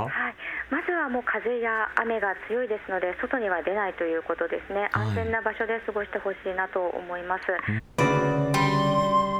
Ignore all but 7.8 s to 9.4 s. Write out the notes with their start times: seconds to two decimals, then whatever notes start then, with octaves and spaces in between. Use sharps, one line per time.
7.98 D2 C#3 F#4 B4 D5
8.54 G3 C6